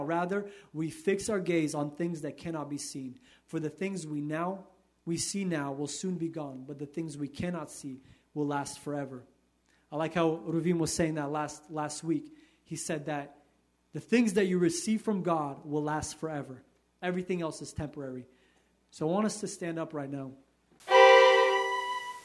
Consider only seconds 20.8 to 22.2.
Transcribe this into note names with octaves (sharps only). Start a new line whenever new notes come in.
G4 A#4 C5 B5
B5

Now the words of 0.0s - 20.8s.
Rather, we fix our gaze on things that cannot be seen. For the things we now we see now will soon be gone, but the things we cannot see will last forever. I like how Ruvim was saying that last, last week. He said that the things that you receive from God will last forever. Everything else is temporary. So I want us to stand up right now.